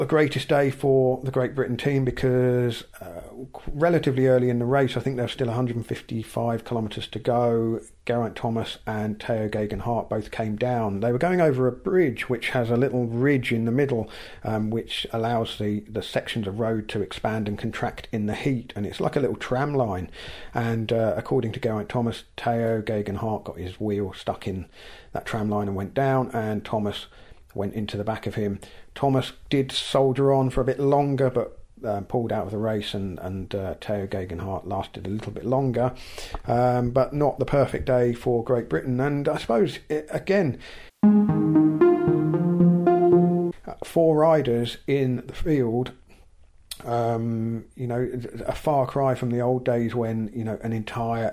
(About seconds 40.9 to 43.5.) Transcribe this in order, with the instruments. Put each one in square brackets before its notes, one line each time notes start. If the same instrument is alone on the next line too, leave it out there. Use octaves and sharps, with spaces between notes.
[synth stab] G#3
D#3
D#3
F4
D#3
F3
F3
F4
F3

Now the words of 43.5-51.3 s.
four riders in the field. Um, you know, a far cry from the old days when you know an entire